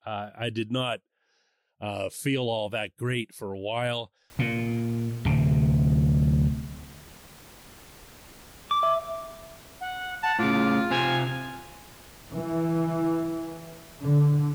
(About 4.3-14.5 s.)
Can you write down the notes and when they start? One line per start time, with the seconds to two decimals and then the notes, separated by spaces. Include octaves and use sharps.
4.39 A#2
5.25 D1 C3
8.71 D6
8.83 E5
9.81 F#5
10.23 F#5 A5
10.39 A2 C#3 F4 D6
10.91 C3 C5 F5 G#5
12.32 E3
14.02 D3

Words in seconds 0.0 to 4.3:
Uh, I did not uh, feel all that great for a while.